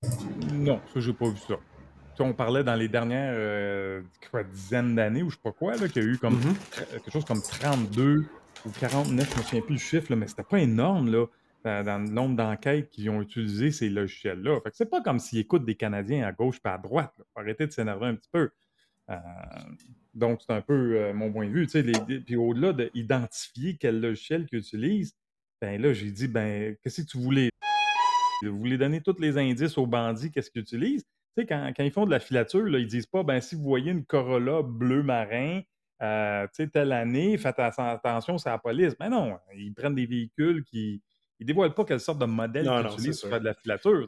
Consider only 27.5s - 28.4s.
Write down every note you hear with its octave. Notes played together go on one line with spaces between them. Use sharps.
G#5
B5